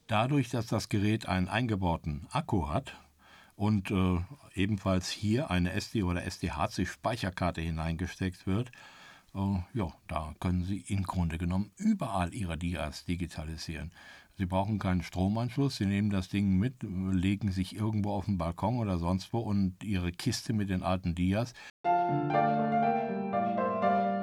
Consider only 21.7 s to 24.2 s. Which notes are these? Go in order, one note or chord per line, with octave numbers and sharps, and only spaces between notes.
F3 F5 A5
D3
G5
A3 D5 F5
A3
F5
A#3 E5 G5
G3
A2 D5 F5
A#3 C5 E5
G3 D5 F5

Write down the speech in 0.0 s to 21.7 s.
Dadurch, dass das Gerät einen eingebauten Akku hat, und äh, ebenfalls hier eine SD- oder SDHC-Speicherkarte hineingesteckt wird, ja, da können Sie im Grunde genommen überall Ihre Dias digitalisieren. Sie brauchen keinen Stromanschluss, Sie nehmen das Ding mit, legen sich irgendwo auf den Balkon oder sonst wo und Ihre Kiste mit den alten Dias